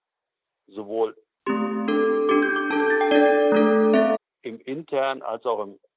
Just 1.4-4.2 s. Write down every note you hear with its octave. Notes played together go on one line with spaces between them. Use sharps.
A3 C4 G4 C6
D4 A4
D4 G4 D6
G6
D6
D4 A4 A5
G6
A6
G5
D4 A4 D5
A3 D4 A4
C4 A4 E5